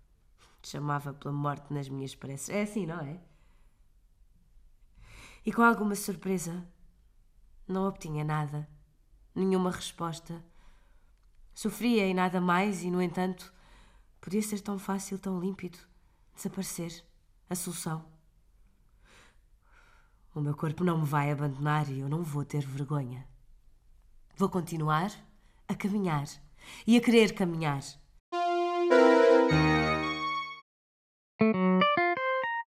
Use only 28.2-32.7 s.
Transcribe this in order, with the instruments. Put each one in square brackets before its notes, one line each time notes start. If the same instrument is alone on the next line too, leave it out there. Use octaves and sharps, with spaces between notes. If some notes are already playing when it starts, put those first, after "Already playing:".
[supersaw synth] F4
C4 E4 A#4 B4
D#2 D#3 D#6 A#6 C#7
C#6
[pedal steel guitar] A3
F#3
D5
F4
C5
A#5